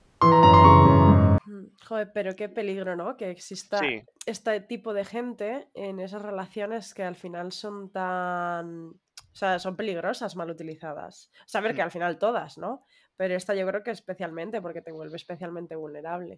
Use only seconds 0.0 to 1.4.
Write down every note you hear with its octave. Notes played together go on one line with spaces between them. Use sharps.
E3 C6
A#5
F#2 A#5
C6
C#3 C#6
F#2
G#2